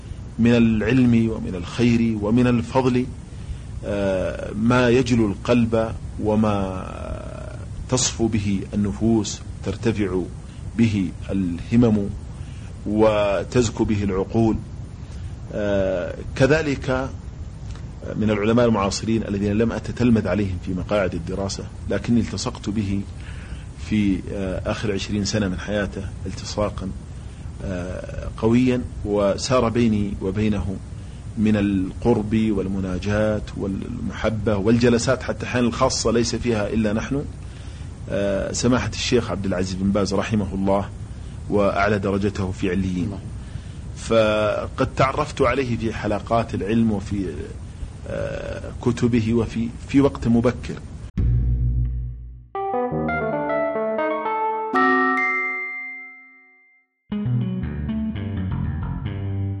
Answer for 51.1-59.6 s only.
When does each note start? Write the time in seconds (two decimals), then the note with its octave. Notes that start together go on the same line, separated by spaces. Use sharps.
51.18 A#1 B2
52.55 G4
52.74 B3
52.91 D#2
53.08 F5
53.21 A3
53.33 D4
53.49 E5
53.75 A3
53.98 D#4
54.10 C#6
54.25 A4
54.73 C4 F#4 F#5 D6 E6 A#6
55.17 C7
57.12 G#3
57.25 B2
57.41 F#3
57.62 D2
57.89 A3
58.15 G2
58.36 F#2
58.51 F1
58.63 D#2
58.82 F1
59.05 G2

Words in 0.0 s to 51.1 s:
من العلم ومن الخير ومن الفضل آه، ما يجلو القلب وما تصفو به النفوس ترتفع به الهمم وتزكو به العقول. آه، كذلك من العلماء المعاصرين الذين لم أتتلمذ عليهم في مقاعد الدراسة لكني التصقت به في آه، آخر عشرين سنة من حياته التصاقا قويا وسار بيني وبينه من القرب والمناجاة والمحبة والجلسات حتى حين الخاصة ليس فيها إلا نحن. آه، سماحة الشيخ عبد العزيز بن باز رحمه الله وأعلى درجته في عليين. فقد تعرفت عليه في حلقات العلم وفي آه، كتبه وفي في وقت مبكر.